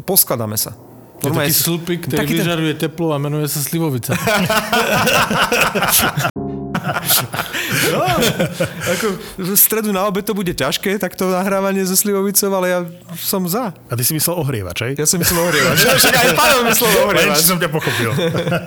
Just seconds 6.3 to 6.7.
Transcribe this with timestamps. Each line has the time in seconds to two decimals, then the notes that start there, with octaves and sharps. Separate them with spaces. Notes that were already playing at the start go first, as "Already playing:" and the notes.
6.36 C#2 C#3 G3